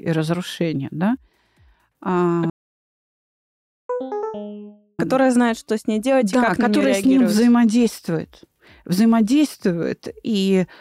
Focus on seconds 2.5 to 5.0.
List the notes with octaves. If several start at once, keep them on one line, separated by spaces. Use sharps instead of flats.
B4
C4
G#4
A4
G#3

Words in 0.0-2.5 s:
и разрушение, да? А,